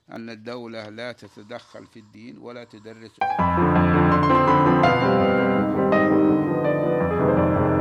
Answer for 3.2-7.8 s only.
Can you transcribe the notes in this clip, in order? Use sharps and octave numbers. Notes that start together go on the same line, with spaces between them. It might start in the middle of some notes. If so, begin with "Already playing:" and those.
G5
G#5
F2 B5
D3 F3
F2
D3 F3
D3 C6
C6
F3 C4
C6
D3 B5
F3 C4 B5
B2 F5
G3 C4
B2
G3 C4
G#2
D#3 G3 C4
G#2 D#5
D#3 G3 C4
D3
F3 B3
D3 D5
F3 B3
F2
G#4
C3 D#3 G#3 B4
C5
F2 D5
C3 D#3 G#3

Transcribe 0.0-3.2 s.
أن الدولة لا تتدخل في الدين ولا تدرس